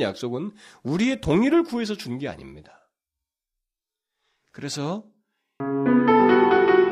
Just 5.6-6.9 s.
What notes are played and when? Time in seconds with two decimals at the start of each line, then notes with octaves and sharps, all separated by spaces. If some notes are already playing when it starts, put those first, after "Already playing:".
Already playing: C#3
5.86 B3
6.08 A4
6.19 G3
6.29 F#4
6.51 G3 F#4
6.68 F#4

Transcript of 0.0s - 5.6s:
약속은 우리의 동의를 구해서 준게 아닙니다. 그래서